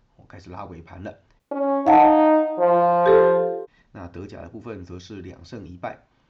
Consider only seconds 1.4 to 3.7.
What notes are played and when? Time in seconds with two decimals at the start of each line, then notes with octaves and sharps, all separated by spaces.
1.51 C#4
1.87 D#4 F5 F#5 A5
2.59 F3
3.06 G4 A4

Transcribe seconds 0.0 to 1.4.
哦，开始拉尾盘了。